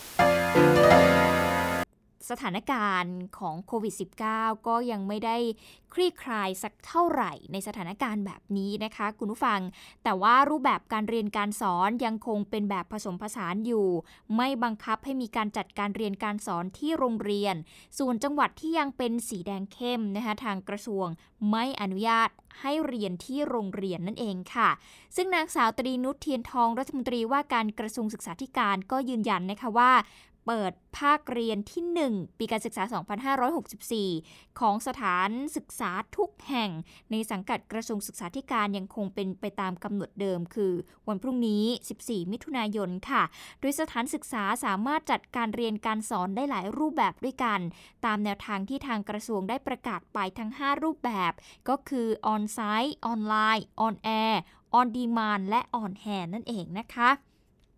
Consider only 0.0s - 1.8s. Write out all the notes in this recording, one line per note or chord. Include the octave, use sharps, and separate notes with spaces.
F2 D5 F5
D3 F3 B3
D5
D#5
F2 D5 F5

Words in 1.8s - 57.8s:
สถานการณ์ของโควิด -19 ก็ยังไม่ได้ คลี่คลายสักเท่าไหร่ในสถานการณ์แบบนี้นะคะ คุณผู้ฟังแต่ว่ารูปแบบการเรียนการสอนยังคงเป็นแบบผสมผสานอยู่ไม่บังคับให้มีการจัดการเรียนการสอนที่โรงเรียนส่วนจังหวัดที่ยังเป็นสีแดงเข้มนะคะทางกระทรวงไม่อนุญาตให้เรียนที่โรงเรียนนั่นเองค่ะซึ่งนางสาวตรีนุชเทียนทองรัฐมนตรีว่าการกระทรวงศึกษาธิการก็ยืนยันนะคะว่า เปิดภาคเรียนที่ 1 ปีการศึกษา 2564 ของสถานศึกษาทุกแห่ง ในสังกัดกระทรวงศึกษาธิการยังคงเป็นไปตามกำหนดเดิม คือวันพรุ่งนี้ 14 มิถุนายนค่ะ โดยสถานศึกษาสามารถจัดการเรียนการสอนได้หลายรูปแบบด้วยกัน ตามแนวทางที่ทางกระทรวงได้ประกาศไปทั้ง 5 รูปแบบ ก็คือ on-site ออนไลน์ on-air on-demand และ on-hand นั่นเองนะคะ